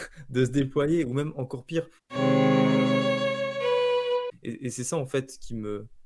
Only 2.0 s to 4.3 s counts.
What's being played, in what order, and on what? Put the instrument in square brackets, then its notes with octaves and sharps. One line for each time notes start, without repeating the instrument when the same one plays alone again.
[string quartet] C3 D#3 G#3 C4 C#5
B4